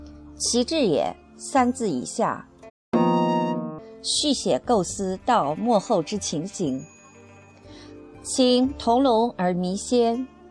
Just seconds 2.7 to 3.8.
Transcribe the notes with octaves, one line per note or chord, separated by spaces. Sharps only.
D#3 F3 A#3 B3 A#5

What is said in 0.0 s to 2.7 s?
其志也，三字以下，